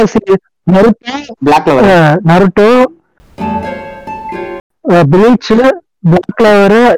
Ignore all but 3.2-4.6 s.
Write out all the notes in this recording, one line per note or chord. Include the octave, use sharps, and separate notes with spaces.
E2 G3 A3 A5
C5 C#5 F5
A5
F4 G4 C#5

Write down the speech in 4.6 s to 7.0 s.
Bleach Black Clover